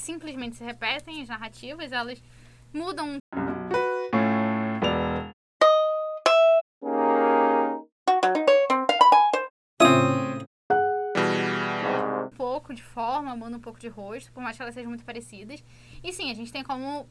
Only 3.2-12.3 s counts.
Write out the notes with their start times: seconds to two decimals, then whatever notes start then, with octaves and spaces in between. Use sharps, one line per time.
3.33 C2 F#2
3.48 B1
3.71 F#4 B4
4.13 A2 A3 C#4 F4
4.82 E1 B3 D5 F7
5.61 D#5
6.26 E5
6.84 A#3 C#4 D#4 G4 G#4 A#4
8.08 F#4
8.23 F#3
8.35 D#4
8.47 C#5
8.70 C4
8.89 F5
9.01 B5
9.12 G#5
9.33 C5
9.80 A2 C#3 C4 C#4 F4 E5 D#6
10.70 G#4 F#5 F#6
11.15 B2 E3 G3
11.82 C2 G#2 C3